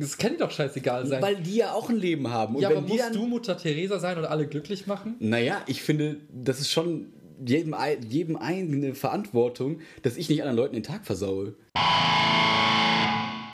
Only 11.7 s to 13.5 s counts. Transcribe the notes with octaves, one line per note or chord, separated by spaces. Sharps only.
E2 A2